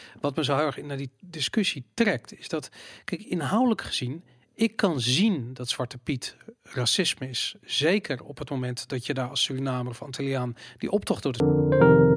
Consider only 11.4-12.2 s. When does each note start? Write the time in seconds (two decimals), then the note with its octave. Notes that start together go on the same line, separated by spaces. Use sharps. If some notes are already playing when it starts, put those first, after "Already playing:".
Already playing: F2 D3 A#4
11.72 C5
11.81 F2 C3 D#3 A#4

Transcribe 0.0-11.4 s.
wat me zo heel erg naar die discussie trekt, is dat, kijk, inhoudelijk gezien, ik kan zien dat Zwarte Piet racisme is. Zeker op het moment dat je daar als Surinamer of Antilliaan die optocht door de